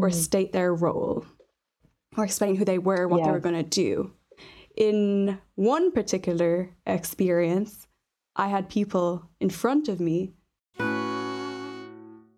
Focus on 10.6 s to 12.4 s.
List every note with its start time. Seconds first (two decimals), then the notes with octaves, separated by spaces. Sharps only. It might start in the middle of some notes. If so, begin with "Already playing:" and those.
10.79 A2 C#4 F#4 B4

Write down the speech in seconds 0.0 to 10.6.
or state their role or explain who they were, what yeah. they were going to do. In one particular experience, I had people in front of me